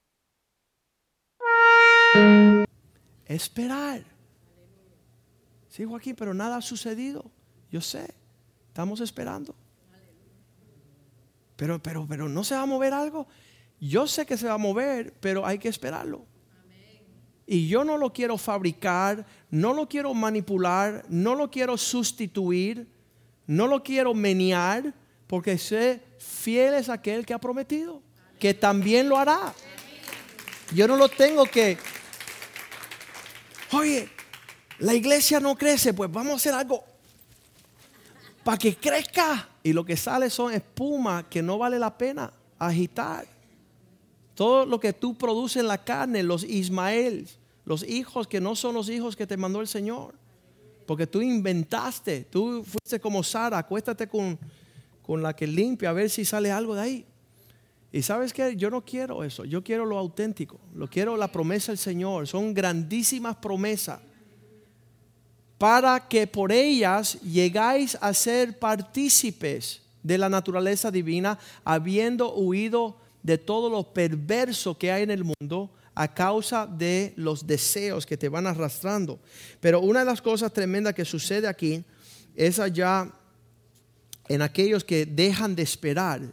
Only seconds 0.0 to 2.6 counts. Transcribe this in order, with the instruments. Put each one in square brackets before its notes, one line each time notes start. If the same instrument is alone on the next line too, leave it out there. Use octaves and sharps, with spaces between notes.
[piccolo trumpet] A#4
[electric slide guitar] G#3